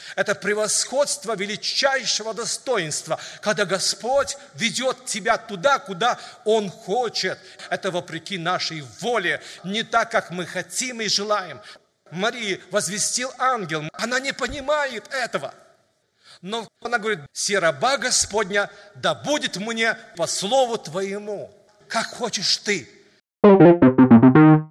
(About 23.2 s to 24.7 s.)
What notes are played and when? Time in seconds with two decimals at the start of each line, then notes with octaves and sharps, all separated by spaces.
23.44 G#3
23.49 G3
23.60 D#3
23.65 F3
23.82 C3
23.98 C3
24.11 A#2
24.22 C3
24.35 D#3